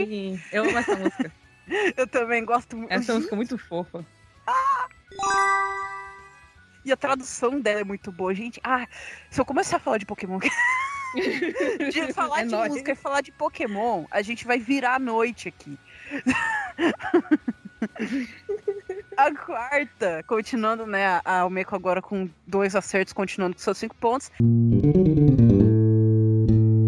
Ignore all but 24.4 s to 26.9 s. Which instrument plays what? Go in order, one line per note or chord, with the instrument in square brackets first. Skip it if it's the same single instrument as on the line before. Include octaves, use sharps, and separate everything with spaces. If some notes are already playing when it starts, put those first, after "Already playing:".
Already playing: [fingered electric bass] A#2
G2
D3
F#3
D#3
D3
C3
A#2
G2
A2
A2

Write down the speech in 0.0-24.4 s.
Ih, Eu amo essa música. Eu também gosto muito. Essa música é muito fofa. E a tradução dela é muito boa, gente. Ah, se eu começar a falar de Pokémon. de falar É de nóis. música e falar de Pokémon, a gente vai virar a noite aqui. a quarta, continuando, né? A Almeco agora com dois acertos, continuando com seus cinco pontos.